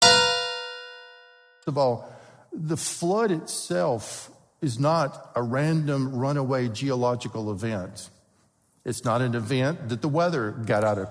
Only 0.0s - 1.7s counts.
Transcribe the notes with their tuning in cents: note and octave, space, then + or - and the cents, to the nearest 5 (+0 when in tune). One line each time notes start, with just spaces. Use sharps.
B4 +0 F5 -5 A#5 +0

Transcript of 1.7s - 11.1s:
of all, the flood itself is not a random runaway geological event. It's not an event that the weather got out of